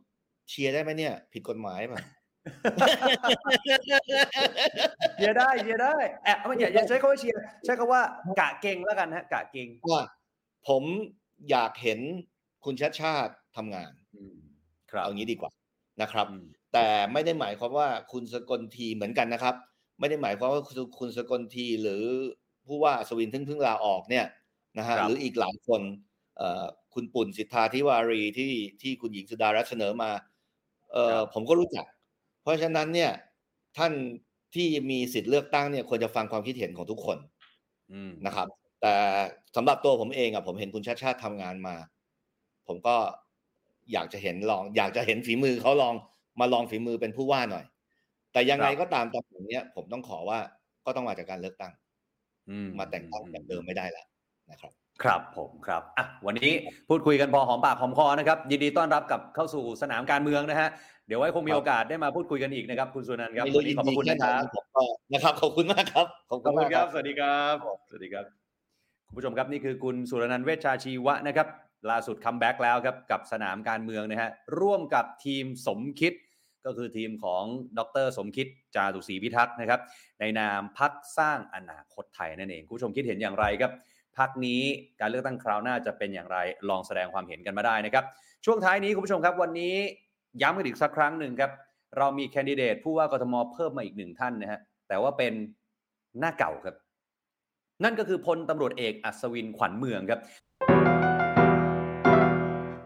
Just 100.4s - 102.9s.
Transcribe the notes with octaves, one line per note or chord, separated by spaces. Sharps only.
C5
E2 B2 G3 C#5
F5
F#5
F5
E2 B2 G3 F5
E2 B2 G3 F5
E5
F5